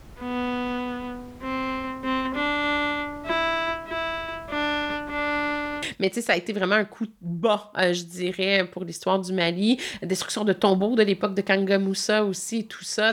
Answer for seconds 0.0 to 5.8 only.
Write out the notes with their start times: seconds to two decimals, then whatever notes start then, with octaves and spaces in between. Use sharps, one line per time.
0.20 B3
1.43 C4
2.04 C4
2.34 D4
3.26 E4
3.87 E4
4.49 D4
5.10 D4